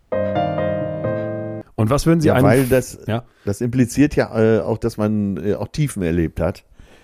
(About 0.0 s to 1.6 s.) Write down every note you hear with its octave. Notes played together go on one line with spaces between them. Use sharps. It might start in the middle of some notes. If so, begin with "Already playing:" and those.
G2 C5 D#5
D#3 D5 F5
G2 C5 D#5
D#3
A2 C5 D#5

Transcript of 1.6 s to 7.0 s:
Und was würden Sie Ja, einem- weil das, ja? das impliziert ja äh, auch, dass man äh, auch Tiefen erlebt hat.